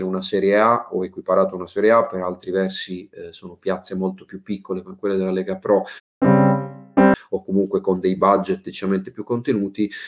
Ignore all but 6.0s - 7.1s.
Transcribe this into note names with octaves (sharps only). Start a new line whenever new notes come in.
C#3 G3 C4
G3 C4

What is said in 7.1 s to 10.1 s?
o comunque con dei budget decisamente più contenuti.